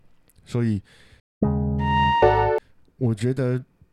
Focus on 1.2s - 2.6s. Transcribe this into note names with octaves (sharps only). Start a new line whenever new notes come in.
D#2 C#3 G#3
A#5
G#1 F#4 A4 D5